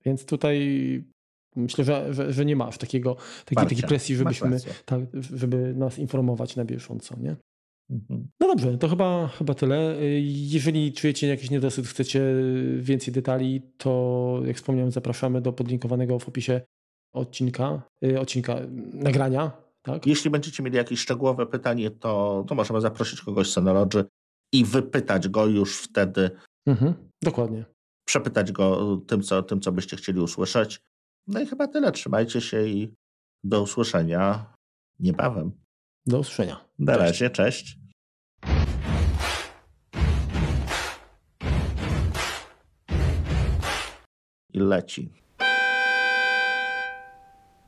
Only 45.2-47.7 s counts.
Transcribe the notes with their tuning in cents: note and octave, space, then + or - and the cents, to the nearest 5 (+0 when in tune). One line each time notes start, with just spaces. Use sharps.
B4 +35 G5 +0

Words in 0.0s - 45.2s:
Więc tutaj myślę, że, że, że, nie masz takiego, takiej, takiej presji, żebyśmy, tak, żeby nas informować na bieżąco, nie? Mhm. No dobrze, to chyba, chyba tyle. Jeżeli czujecie jakiś niedosyt, chcecie więcej detali, to jak wspomniałem, zapraszamy do podlinkowanego w opisie odcinka, y, odcinka nagrania. Tak? Jeśli będziecie mieli jakieś szczegółowe pytanie, to, to możemy zaprosić kogoś z Synology i wypytać go już wtedy. Mhm, dokładnie. Przepytać go tym co, tym, co byście chcieli usłyszeć. No i chyba tyle. Trzymajcie się i do usłyszenia niebawem. Do usłyszenia. Na razie, cześć. I leci.